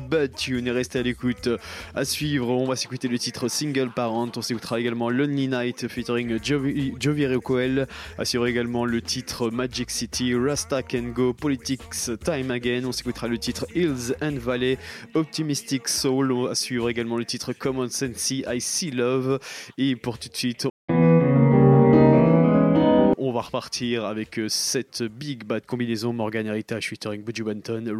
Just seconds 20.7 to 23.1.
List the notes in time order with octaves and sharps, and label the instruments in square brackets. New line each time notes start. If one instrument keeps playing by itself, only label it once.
[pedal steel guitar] E3 [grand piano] B3
[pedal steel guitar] C#3 [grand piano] B3
[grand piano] A#3
[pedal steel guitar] C#3 [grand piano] G3
[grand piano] A#3
[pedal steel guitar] C#3 [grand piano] C#4
[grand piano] D#4
[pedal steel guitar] E3 [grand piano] C#4
[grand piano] B3
[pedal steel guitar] G#3
[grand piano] C#4
[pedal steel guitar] B3 [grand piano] D#4
[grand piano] G3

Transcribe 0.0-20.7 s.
Bad Tune. Restez à l'écoute. À suivre, on va s'écouter le titre Single Parent. On s'écoutera également Lonely Night featuring Jovi Jovi. À suivre également le titre Magic City, Rasta Can Go, Politics Time Again. On s'écoutera le titre Hills and Valley, Optimistic Soul. On va suivre également le titre Common Sense, I See Love. Et pour tout de suite,